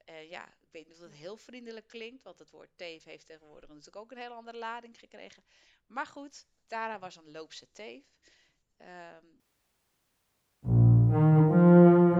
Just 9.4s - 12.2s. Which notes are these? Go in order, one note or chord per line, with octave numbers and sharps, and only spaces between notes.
A#1
D#3
F3